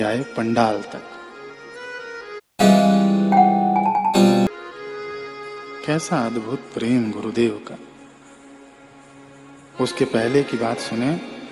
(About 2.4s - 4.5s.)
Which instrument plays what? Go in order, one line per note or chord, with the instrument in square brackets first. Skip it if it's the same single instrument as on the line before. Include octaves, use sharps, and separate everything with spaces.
[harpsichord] G2 E3 G#3 C4 F4 [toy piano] F5
[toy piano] G5
F#5
G#5
A5
G#5
A5
[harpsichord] B2 G3 C4 F4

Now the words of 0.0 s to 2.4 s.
आए पंडाल तक।